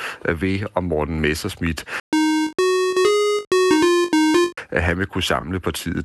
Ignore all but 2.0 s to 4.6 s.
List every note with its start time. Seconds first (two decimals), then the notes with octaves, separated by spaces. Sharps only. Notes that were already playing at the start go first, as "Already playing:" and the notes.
2.13 D#4
2.59 F#4
2.96 F#4
3.05 G#4
3.52 F#4
3.71 D#4
3.82 F4
4.13 D#4
4.34 F4